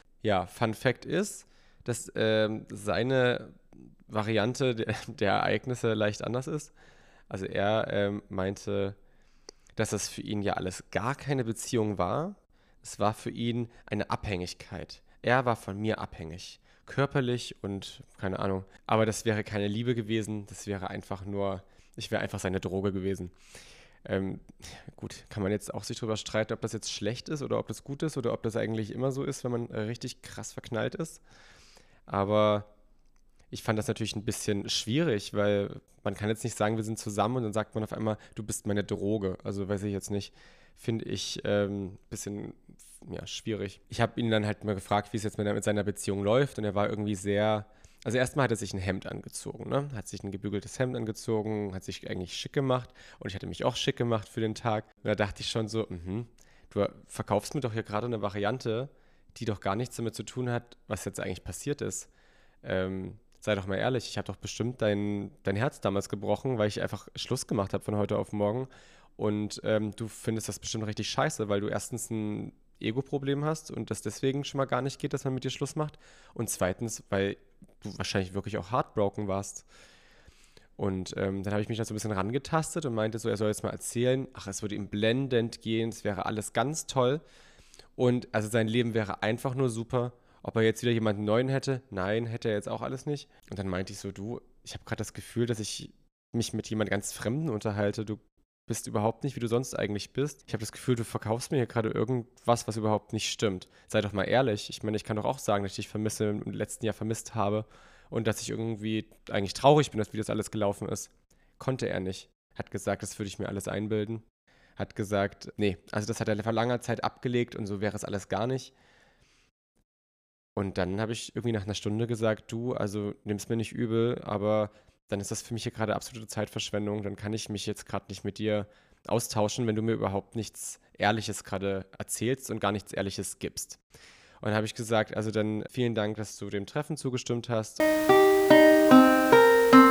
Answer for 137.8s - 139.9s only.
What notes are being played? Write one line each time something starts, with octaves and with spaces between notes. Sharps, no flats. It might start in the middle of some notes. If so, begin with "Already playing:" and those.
Already playing: D#4
G4
D#4
C4
A#4
C4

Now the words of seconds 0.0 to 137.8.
Ja, Fun Fact ist, dass äh, seine Variante der, der Ereignisse leicht anders ist. Also er ähm, meinte, dass das für ihn ja alles gar keine Beziehung war. Es war für ihn eine Abhängigkeit. Er war von mir abhängig. Körperlich und keine Ahnung. Aber das wäre keine Liebe gewesen. Das wäre einfach nur, ich wäre einfach seine Droge gewesen. Ähm, gut, kann man jetzt auch sich darüber streiten, ob das jetzt schlecht ist oder ob das gut ist oder ob das eigentlich immer so ist, wenn man äh, richtig krass verknallt ist. Aber ich fand das natürlich ein bisschen schwierig, weil man kann jetzt nicht sagen, wir sind zusammen und dann sagt man auf einmal, du bist meine Droge. Also weiß ich jetzt nicht. Finde ich ein ähm, bisschen ja, schwierig. Ich habe ihn dann halt mal gefragt, wie es jetzt mit, mit seiner Beziehung läuft und er war irgendwie sehr, also erstmal hat er sich ein Hemd angezogen, ne? Hat sich ein gebügeltes Hemd angezogen, hat sich eigentlich schick gemacht und ich hatte mich auch schick gemacht für den Tag. Und da dachte ich schon so, mh, du verkaufst mir doch hier gerade eine Variante, die doch gar nichts damit zu tun hat, was jetzt eigentlich passiert ist. Ähm, sei doch mal ehrlich, ich habe doch bestimmt dein, dein Herz damals gebrochen, weil ich einfach Schluss gemacht habe von heute auf morgen. Und ähm, du findest das bestimmt richtig scheiße, weil du erstens ein Ego-Problem hast und das deswegen schon mal gar nicht geht, dass man mit dir Schluss macht. Und zweitens, weil du wahrscheinlich wirklich auch heartbroken warst. Und ähm, dann habe ich mich da so ein bisschen rangetastet und meinte so, er soll jetzt mal erzählen, ach, es würde ihm blendend gehen, es wäre alles ganz toll. Und also sein Leben wäre einfach nur super ob er jetzt wieder jemanden neuen hätte? Nein, hätte er jetzt auch alles nicht. Und dann meinte ich so, du, ich habe gerade das Gefühl, dass ich mich mit jemand ganz Fremden unterhalte. Du bist überhaupt nicht, wie du sonst eigentlich bist. Ich habe das Gefühl, du verkaufst mir hier gerade irgendwas, was überhaupt nicht stimmt. Sei doch mal ehrlich. Ich meine, ich kann doch auch sagen, dass ich dich vermisse, im letzten Jahr vermisst habe und dass ich irgendwie eigentlich traurig bin, dass wie das alles gelaufen ist. Konnte er nicht. Hat gesagt, das würde ich mir alles einbilden. Hat gesagt, nee, also das hat er vor langer Zeit abgelegt und so wäre es alles gar nicht. Und dann habe ich irgendwie nach einer Stunde gesagt, du, also nimm's mir nicht übel, aber dann ist das für mich hier gerade absolute Zeitverschwendung. Dann kann ich mich jetzt gerade nicht mit dir austauschen, wenn du mir überhaupt nichts Ehrliches gerade erzählst und gar nichts Ehrliches gibst. Und dann habe ich gesagt, also dann vielen Dank, dass du dem Treffen zugestimmt hast